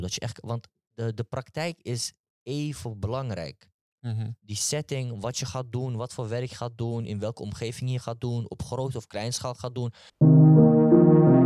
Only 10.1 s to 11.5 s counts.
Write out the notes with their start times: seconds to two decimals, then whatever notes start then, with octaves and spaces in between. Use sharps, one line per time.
10.21 C3 D#3
10.56 A#3
10.92 F3
11.27 C3